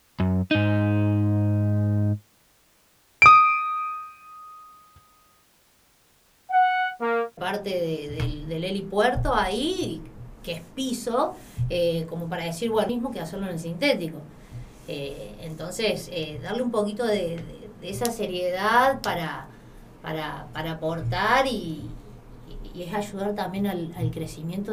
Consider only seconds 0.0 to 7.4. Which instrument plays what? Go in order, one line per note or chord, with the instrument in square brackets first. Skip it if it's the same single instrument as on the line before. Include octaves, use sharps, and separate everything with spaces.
[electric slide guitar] F#2
G#2 D#4
[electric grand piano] D#6 D7
[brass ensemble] F#5
A#3